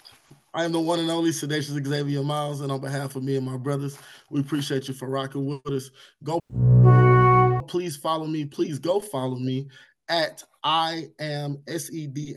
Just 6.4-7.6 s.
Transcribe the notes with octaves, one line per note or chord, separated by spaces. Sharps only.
B1
F#4